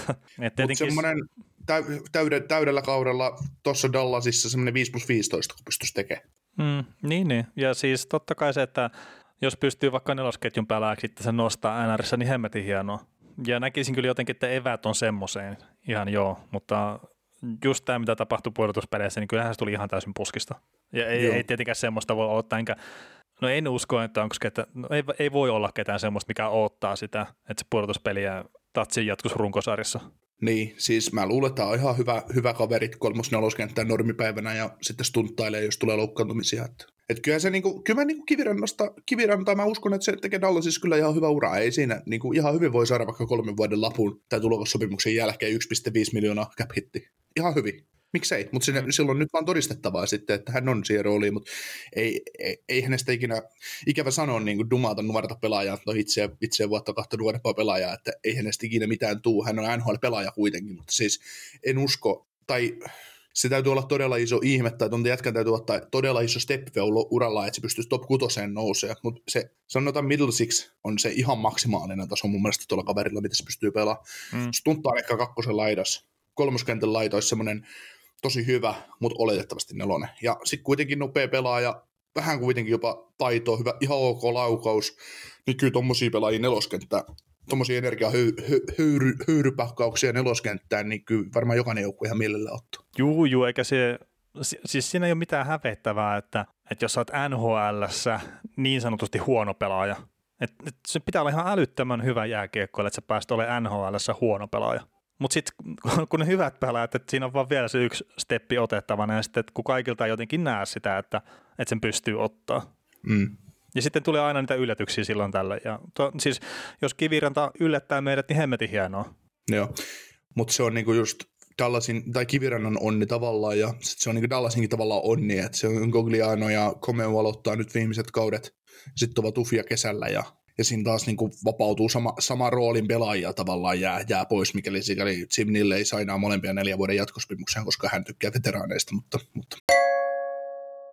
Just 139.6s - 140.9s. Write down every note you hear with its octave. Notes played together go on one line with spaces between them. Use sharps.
C#5 F5 B6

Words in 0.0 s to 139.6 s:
Mutta semmoinen täydellä, täydellä kaudella tuossa Dallasissa semmoinen 5 plus 15, kun pystyisi tekemään. Mm, niin, niin. Ja siis totta kai se, että jos pystyy vaikka nelosketjun päällä sitten sen nostaa NRissä, niin hemmetin hienoa. Ja näkisin kyllä jotenkin, että eväät on semmoiseen ihan joo, mutta just tämä, mitä tapahtui puolustuspeleissä, niin kyllähän se tuli ihan täysin puskista. Ja ei, ei tietenkään semmoista voi ottaa, enkä, no en usko, että onko ketä, no ei, ei, voi olla ketään semmoista, mikä ottaa sitä, että se puolustuspeliä tatsi jatkuisi runkosarjassa. Niin, siis mä luulen, että on ihan hyvä, hyvä kaverit kolmos normipäivänä ja sitten stunttailee, jos tulee loukkaantumisia. Että, et kyllä se niinku, kyllä mä niinku kivirannasta, kivirantaa mä uskon, että se tekee Dallasissa kyllä ihan hyvä ura. Ei siinä niinku, ihan hyvin voi saada vaikka kolmen vuoden lapun tai tulokassopimuksen jälkeen 1,5 miljoonaa cap hitti. Ihan hyvin miksei, mutta sinne, silloin nyt vaan todistettavaa sitten, että hän on siihen rooliin, mutta ei, ei, ei hänestä ikinä, ikävä sanoa niin kuin dumata nuorta pelaajaa, no itse, itse vuotta kahta nuorempaa pelaajaa, että ei hänestä ikinä mitään tuu, hän on NHL-pelaaja kuitenkin, mutta siis en usko, tai se täytyy olla todella iso ihme, tai tuon jätkän täytyy ottaa todella iso step uralla, että se pystyisi top kutoseen nousee, mutta se sanotaan middle six on se ihan maksimaalinen taso mun mielestä tuolla kaverilla, mitä se pystyy pelaamaan. Mm. Stuntaa ehkä kakkosen laidas, kolmoskentän laito olisi semmoinen tosi hyvä, mutta oletettavasti nelonen. Ja sitten kuitenkin nopea pelaaja, vähän kuitenkin jopa taito, hyvä, ihan ok laukaus, niin kyllä tommosia pelaajia neloskenttää, tommosia energiahöyrypakkauksia neloskenttään, niin kyllä varmaan jokainen joukku ihan mielellä ottaa. Juu, juu, eikä se, siis siinä ei ole mitään hävettävää, että, että jos sä oot nhl niin sanotusti huono pelaaja, että, että se pitää olla ihan älyttömän hyvä jääkiekko, että sä pääst olemaan nhl huono pelaaja. Mutta sitten kun ne hyvät pelaajat, että siinä on vaan vielä se yksi steppi otettavana ja sitten kun kaikilta ei jotenkin näe sitä, että, että sen pystyy ottaa. Mm. Ja sitten tulee aina niitä yllätyksiä silloin tällä. Ja to, siis jos kiviranta yllättää meidät, niin hemmetin hienoa. Joo, mutta se on niinku just Dallasin, tai Kivirannan onni tavallaan, ja sit se on niinku Dallasinkin tavallaan onni, että se on Gogliano ja Comeo aloittaa nyt viimeiset kaudet, sitten ovat Ufia kesällä, ja ja siinä taas niin kuin vapautuu sama, sama roolin pelaajia tavallaan jää, jää pois, mikäli sikäli Jim Neal ei sainaa molempia neljän vuoden jatkospimuksen, koska hän tykkää veteraaneista, mutta, mutta,